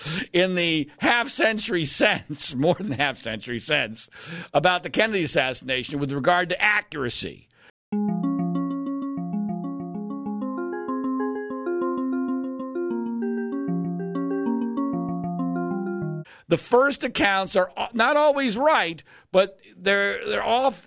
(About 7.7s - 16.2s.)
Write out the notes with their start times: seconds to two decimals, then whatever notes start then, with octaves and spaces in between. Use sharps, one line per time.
7.92 G#3
8.08 F3
8.23 C#4
8.39 F3
8.55 C#4
8.70 C#4
8.86 C#4
9.02 C#4
9.17 F3
9.33 G#3
9.49 F3
9.64 C#4
9.80 F3
9.94 G#3
10.10 C#4
10.26 G#3
10.41 C4
10.57 F4
10.73 G#4
10.88 C4
11.04 C4
11.20 G#4
11.35 G#4
11.50 C4
11.66 F4
11.81 C4
11.97 C4
12.12 F4
12.28 C4
12.44 C4
12.59 C4
12.75 F4
12.90 A#3
13.06 A#3
13.22 G4
13.37 G4
13.52 C#4
13.68 F3
13.84 F3
13.99 G4
14.15 C#4
14.31 G4
14.46 A#3
14.61 A#3
14.77 C#4
14.93 F3
15.08 F3
15.24 F3
15.39 C4
15.56 F4
15.71 G3
15.86 F4
16.02 D#3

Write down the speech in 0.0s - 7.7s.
in the half century since, more than half century since, about the Kennedy assassination with regard to accuracy.